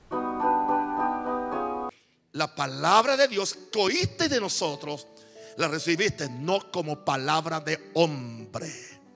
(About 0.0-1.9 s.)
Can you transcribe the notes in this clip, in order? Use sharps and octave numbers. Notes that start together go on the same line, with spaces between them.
G3 B3 D#4 F#4
D4 G4 B4
D4 G4 B4
B3 D#4 G4
B3 D#4 G4
C#4 F4 G#4 C#5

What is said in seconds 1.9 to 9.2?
la palabra de Dios que oíste de nosotros, la recibiste no como palabra de hombre,